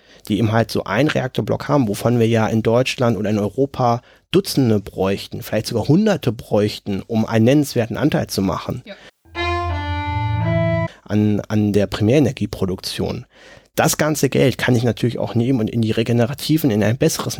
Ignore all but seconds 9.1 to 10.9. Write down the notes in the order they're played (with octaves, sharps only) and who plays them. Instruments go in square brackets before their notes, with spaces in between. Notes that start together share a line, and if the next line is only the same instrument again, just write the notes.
[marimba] E2
[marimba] F2 [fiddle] F4
[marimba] G2 [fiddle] D4
[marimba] A2
E3
[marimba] D3 [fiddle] E4